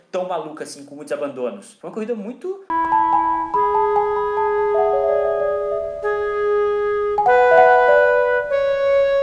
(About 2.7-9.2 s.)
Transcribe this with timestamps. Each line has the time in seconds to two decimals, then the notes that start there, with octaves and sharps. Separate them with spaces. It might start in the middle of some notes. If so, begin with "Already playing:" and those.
Already playing: E4
2.85 B5
2.92 A5
3.13 G#5
3.54 G#4 B5
3.75 A5
3.96 G#5
4.16 B5
4.37 A5
4.58 A5
4.74 E5
4.78 F#5
4.93 C#5
5.04 E5
5.09 D5
5.25 E5
5.40 D5
5.71 E5
6.02 G#4
7.18 G#5
7.26 B4 F#5
7.51 E5
7.58 F#5
7.88 D5
8.50 C#5